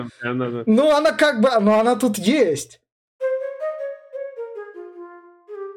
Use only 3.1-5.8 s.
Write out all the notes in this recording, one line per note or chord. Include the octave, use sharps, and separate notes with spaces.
C5
C#5
D#5
C#5
C5
C#5
A#4
G#4
F4
F4
G#4
G4